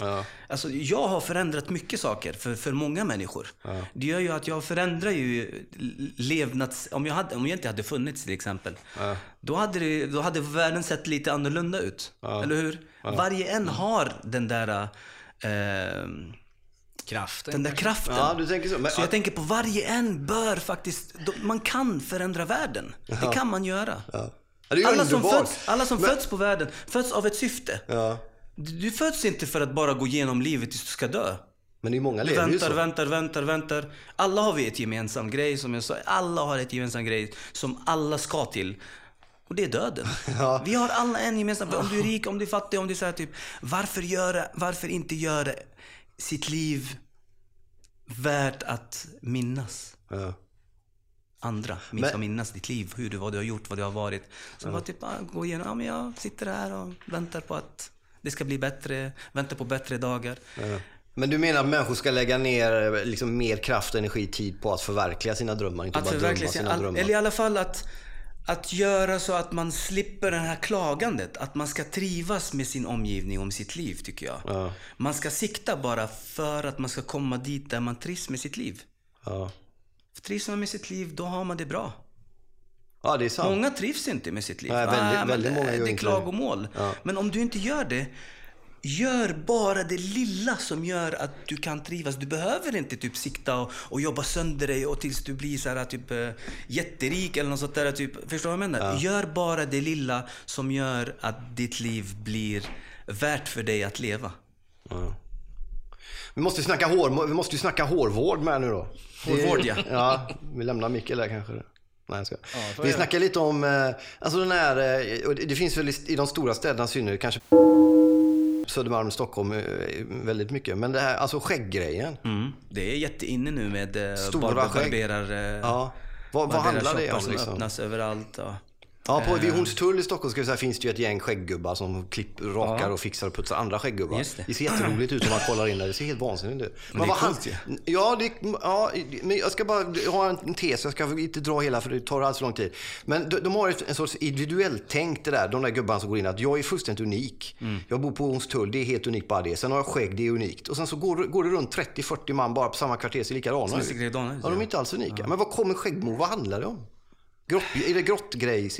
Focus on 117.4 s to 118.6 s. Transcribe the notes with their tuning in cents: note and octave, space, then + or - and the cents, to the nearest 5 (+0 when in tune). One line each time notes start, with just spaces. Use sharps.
D#4 +0 B4 +15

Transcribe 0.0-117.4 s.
Ja. Alltså, jag har förändrat mycket saker för, för många människor. Det gör ju att jag förändrar ju levnads... Om jag, hade, om jag inte hade funnits till exempel, då, hade det, då hade världen sett lite annorlunda ut. Eller hur? Varje en har den där... Eh, Kraften. den där kraften. Ja, du tänker så. Men- så jag tänker på varje en bör faktiskt... Man kan förändra världen. Det kan man göra. Ja. Ja, det är Alla som, föds, alla som Men- föds på världen föds av ett syfte. Ja. Du, du föds inte för att bara gå igenom livet tills du ska dö. Men det är många Du lever ju väntar, så. väntar, väntar, väntar. Alla har vi ett gemensamt grej, som jag sa. Alla har ett gemensamt grej som alla ska till. Och det är döden. Ja. Vi har alla en gemensam... Om du är rik, om du är fattig, om du är så här typ... Varför, göra, varför inte göra sitt liv värt att minnas? Ja. andra. Men- ska minnas ditt liv, hur du, vad du har gjort, vad du har varit. Så bara typ, ah, gå igenom, ja men jag sitter här och väntar på att det ska bli bättre, väntar på bättre dagar. Ja. Men du menar att människor ska lägga ner liksom, mer kraft, energi, tid på att förverkliga sina drömmar? Inte Att bara drömma sin, sina all, drömmar? eller i alla fall att, att göra så att man slipper det här klagandet. Att man ska trivas med sin omgivning och med sitt liv, tycker jag. Ja. Man ska sikta bara för att man ska komma dit där man trivs med sitt liv. Ja. Trivs man med sitt liv, då har man det bra. ja, det är sant. Många trivs inte med sitt liv. Nej, väldigt- men väldigt det- många gör Det är klagomål. Ja. Men om du inte gör det, gör bara det lilla som gör att du kan trivas. Du behöver inte typ sikta och, och jobba sönder dig och tills du blir så här, typ eh, jätterik eller något sånt där. Typ, förstår du vad jag menar? Gör bara det lilla som gör att ditt liv blir värt för dig att leva. Ja. Vi måste ju snacka hår, vi måste snacka hårvård med nu då. Hårvård, ja. Ja, vi lämnar Mikael där kanske. Nej, jag ska. får Vi snackar lite om, eh, alltså den här, eh, och det finns väl i- de stora städerna i synnerhet, kanske